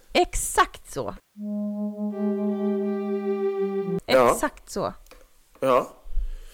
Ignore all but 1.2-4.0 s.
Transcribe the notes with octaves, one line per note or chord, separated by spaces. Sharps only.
G#3
G4
G4
G4
G3
F3